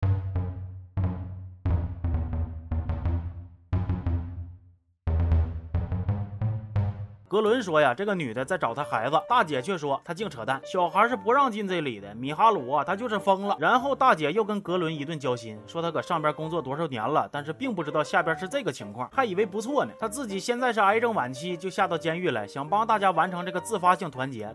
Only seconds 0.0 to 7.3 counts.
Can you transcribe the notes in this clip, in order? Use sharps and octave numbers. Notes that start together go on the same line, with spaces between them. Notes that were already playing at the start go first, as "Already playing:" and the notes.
G2
F#2
G2
F#2
F#2
F2
F2
E2
E2
E2
E2
F2
F#2
F#2
F2
E2
F2
E2
F2
F#2
G#2
A2
G#2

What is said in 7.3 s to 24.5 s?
格伦说呀，这个女的在找他孩子，大姐却说他净扯淡，小孩是不让进这里的。米哈鲁啊，他就是疯了。然后大姐又跟跟格伦一顿交心，说他搁上边工作多少年了，但是并不知道下边是这个情况，还以为不错呢。他自己现在是癌症晚期，就下到监狱来，想帮大家完成这个自发性团结。